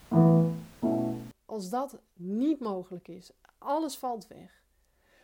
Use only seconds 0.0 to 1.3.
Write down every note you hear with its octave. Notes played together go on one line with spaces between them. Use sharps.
A2 E3 B3
B2 A3 C#4 E4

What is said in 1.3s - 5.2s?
als dat niet mogelijk is, alles valt weg.